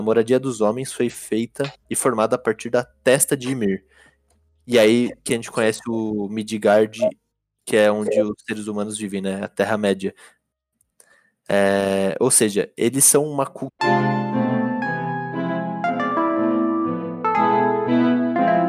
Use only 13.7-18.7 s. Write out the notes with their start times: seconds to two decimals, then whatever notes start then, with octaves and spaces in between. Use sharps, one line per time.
13.81 C3 G#3 D4 F4 A5
14.32 B2 A3 C4
14.82 C3 E3 B3 G#5
15.33 F3 G#3 C4 E4
15.84 B2 G#3 C4 F5
16.00 D5
16.17 E4
16.34 B2 A3 C4
16.84 A2 F3 B3
17.24 A4
17.35 B2 G#3 B3 E4 G#4
17.85 B2 B3 E4
18.36 F3 G#3 C4 F4
18.48 E4